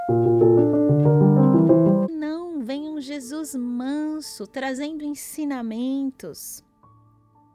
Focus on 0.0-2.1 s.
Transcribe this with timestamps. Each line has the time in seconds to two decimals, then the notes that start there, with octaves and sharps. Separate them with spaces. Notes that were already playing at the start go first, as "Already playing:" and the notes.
Already playing: F5
0.09 A#2
0.25 A#2
0.41 A#2 A4
0.57 D4
0.73 D4
0.89 D3
1.05 D3 A#4
1.21 G3
1.37 C4
1.54 E3
1.69 E3 C5
1.86 G3